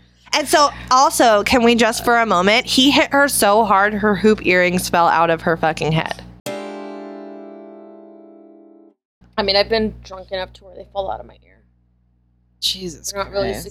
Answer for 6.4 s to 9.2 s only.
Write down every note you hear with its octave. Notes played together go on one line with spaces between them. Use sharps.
G#3 D4 E4 F4 G4 A4